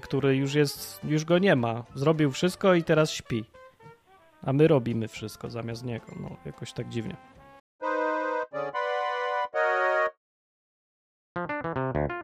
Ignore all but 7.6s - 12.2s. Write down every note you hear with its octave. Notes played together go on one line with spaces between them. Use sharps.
D#4 B4 C5
D3 C#4 G#4 D5
B4 D5 F#5 B5 C6
F#4 A#4 C#5 D#5 F#5
F3
D4
E3
C3
D2
F4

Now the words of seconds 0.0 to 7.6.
który już jest, już go nie ma. Zrobił wszystko i teraz śpi. A my robimy wszystko zamiast niego. No, jakoś tak dziwnie.